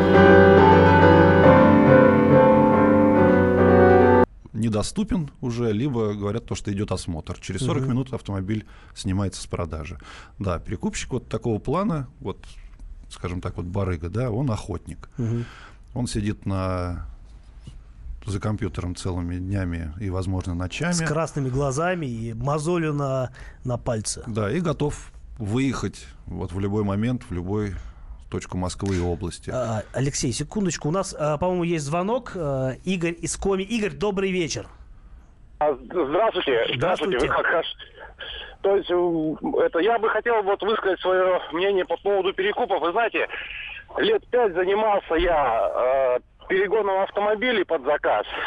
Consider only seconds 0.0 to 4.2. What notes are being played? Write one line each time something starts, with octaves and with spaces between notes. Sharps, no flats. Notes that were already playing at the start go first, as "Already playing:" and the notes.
Already playing: F#2 E3 G3 G4
F#2 E3 G3 G4
F#2 E3 G3 A4
A4
B4
F#2 E3 G3
G2 D3 A3 C4 D5
G2 D3 A3 C4 B4
G2 D3 A3 C4
G2 D3 A3 C4
F#2 F#3 B3 B4
F#2 F#3 B3 G4
F#4
F#4
G4
F#3 B3 A4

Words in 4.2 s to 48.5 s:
недоступен уже, либо говорят то, что идет осмотр. Через 40 угу. минут автомобиль снимается с продажи. Да, перекупщик вот такого плана, вот, скажем так, вот барыга, да, он охотник. Угу. Он сидит на за компьютером целыми днями и, возможно, ночами. С красными глазами и мозолью на, на пальце. Да, и готов выехать вот в любой момент, в любой точку Москвы и области. А, Алексей, секундочку. У нас, а, по-моему, есть звонок. А, Игорь из Коми. Игорь, добрый вечер. Здравствуйте. Здравствуйте. Как То есть, это я бы хотел вот высказать свое мнение по поводу перекупов. Вы знаете, лет пять занимался я э, перегоном автомобилей под заказ,